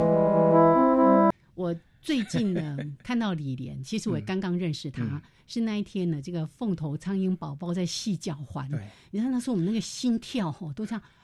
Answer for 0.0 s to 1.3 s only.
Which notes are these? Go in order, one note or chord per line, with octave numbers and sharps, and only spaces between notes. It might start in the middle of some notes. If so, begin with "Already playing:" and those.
Already playing: E3 G#3
G3
E3
E4
C4
G3 E4